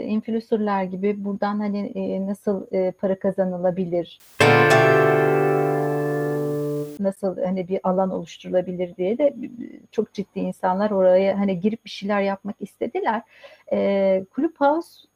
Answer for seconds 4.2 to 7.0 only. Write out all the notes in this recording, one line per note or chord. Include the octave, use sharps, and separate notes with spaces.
A#2 D3 G#3 B3 F4 A4 C5
B2 G4 E5